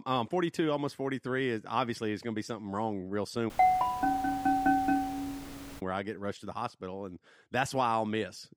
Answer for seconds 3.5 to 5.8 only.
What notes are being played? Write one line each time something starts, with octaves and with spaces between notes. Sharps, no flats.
F#5
B5
C#4
C#4
C#4
C#4
C#4